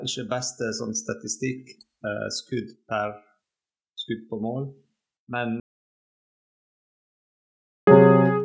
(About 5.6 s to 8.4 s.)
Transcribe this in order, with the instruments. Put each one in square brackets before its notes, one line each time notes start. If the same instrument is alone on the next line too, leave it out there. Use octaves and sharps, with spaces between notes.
[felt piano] C3 F#3 [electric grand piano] G#4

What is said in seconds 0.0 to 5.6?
ikke beste sånn statistikk, eh, skudd per skudd på mål. Men